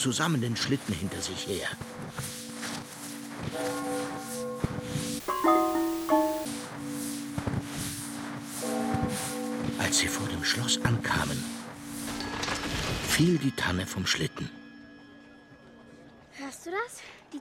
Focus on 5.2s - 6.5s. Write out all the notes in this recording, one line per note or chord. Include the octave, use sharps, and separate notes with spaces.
F#4 D5 C6 C#6
E4 F#4 D#5 F#5 D#6
F#4
E4
D#4 D#5 C#6